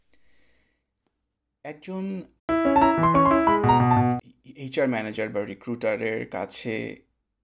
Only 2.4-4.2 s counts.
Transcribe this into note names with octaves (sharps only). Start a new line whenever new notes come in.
E4
C#4
A5
E4 A#5
E3
C6
C#4 C#6
C6
E4
G#3 B5
B2
A#5
B2
A5
B2